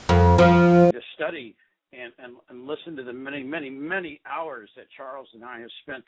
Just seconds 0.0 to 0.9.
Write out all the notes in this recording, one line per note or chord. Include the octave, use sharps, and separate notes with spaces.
F2
F3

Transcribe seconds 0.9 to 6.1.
to study and, and, and listen to the many, many, many hours that Charles and I have spent